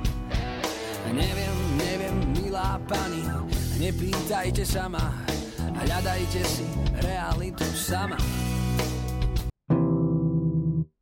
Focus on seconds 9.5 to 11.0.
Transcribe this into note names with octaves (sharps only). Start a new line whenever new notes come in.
D#2 C3 E3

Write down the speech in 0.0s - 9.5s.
Neviem, neviem, milá pani Nepýtajte sa ma Hľadajte si realitu sama.